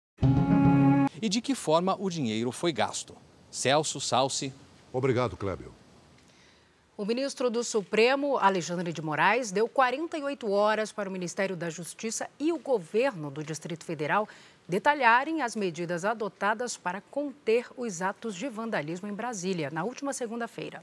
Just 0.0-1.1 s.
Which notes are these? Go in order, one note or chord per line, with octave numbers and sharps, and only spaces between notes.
C3 D#3 C#4
C#3 F3
F3 G#3
C#3 F3